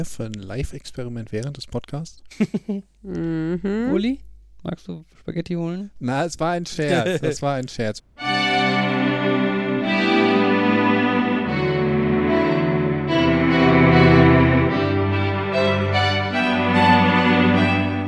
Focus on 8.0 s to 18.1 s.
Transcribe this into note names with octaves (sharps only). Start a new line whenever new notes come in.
C3 G3 D4 D5 F#5
A2 G3 B3 D4 E4 G4
E2 D3 F#3 A3 F#4
E4
E2 C3 E3 E4
F#4
F#4
G2 D3 G3 D4 E4 G4
E4 G4
C5 E5
D5 F#5
G2 F#3 B3 D4 E5 G5
F#5 A5
F#5 A5
E5 G5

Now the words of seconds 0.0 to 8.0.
für ein Live-Experiment während des Podcasts? Mhm. Uli, magst du Spaghetti holen? Na, es war ein Scherz. Das war ein Scherz.